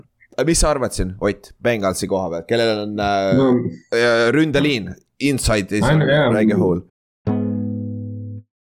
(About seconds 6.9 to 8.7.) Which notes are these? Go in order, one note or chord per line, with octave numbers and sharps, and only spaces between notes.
G#2 G#3 B3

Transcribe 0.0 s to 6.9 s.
mis sa arvad siin, Ott, Bengalsi koha pealt, kellel on äh, no, äh, ründeliin, inside is a whole.